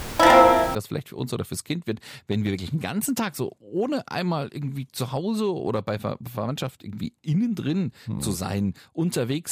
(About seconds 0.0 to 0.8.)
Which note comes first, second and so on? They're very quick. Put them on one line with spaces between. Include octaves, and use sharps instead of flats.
E4 F3 A#3 C4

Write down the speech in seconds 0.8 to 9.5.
das vielleicht für uns oder fürs Kind wird, wenn wir wirklich den ganzen Tag so ohne einmal irgendwie zu Hause oder bei Ver Verwandtschaft irgendwie innen drin zu sein, unterwegs